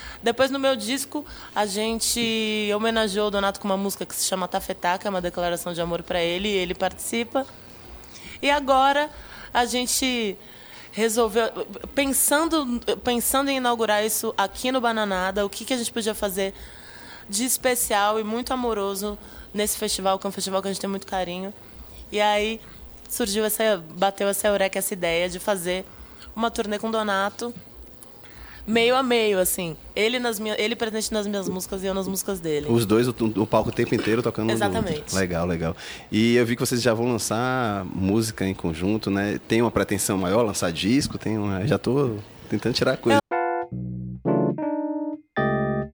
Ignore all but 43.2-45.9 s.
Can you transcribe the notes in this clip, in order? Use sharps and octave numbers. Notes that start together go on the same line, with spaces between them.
F4 B4 F5 F#5 A5
B1
C#3 E3 F#3 A3 D4 F4
D4 D#4
C#2 A3 G4 D#5 G5 A6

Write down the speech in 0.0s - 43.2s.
Depois no meu disco, a gente homenageou o Donato com uma música que se chama Tafetá, que é uma declaração de amor para ele, e ele participa. E agora a gente resolveu, pensando, pensando em inaugurar isso aqui no Bananada, o que, que a gente podia fazer de especial e muito amoroso nesse festival, que é um festival que a gente tem muito carinho. E aí surgiu essa, bateu essa eureka, essa ideia de fazer uma turnê com Donato meio a meio, assim. Ele, nas minha, ele presente nas minhas músicas e eu nas músicas dele. Os dois, o, o palco o tempo inteiro tocando Exatamente. Legal, legal. E eu vi que vocês já vão lançar música em conjunto, né? Tem uma pretensão maior, lançar disco? Tem uma... Já tô tentando tirar coisas.